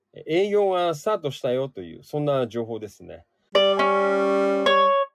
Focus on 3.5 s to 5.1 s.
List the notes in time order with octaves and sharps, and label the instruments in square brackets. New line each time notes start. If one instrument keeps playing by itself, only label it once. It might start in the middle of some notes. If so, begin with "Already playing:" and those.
[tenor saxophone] G3 [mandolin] D5
[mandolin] C#4
C#5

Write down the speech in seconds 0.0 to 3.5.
営業がスタートしたよという、そんな情報ですね。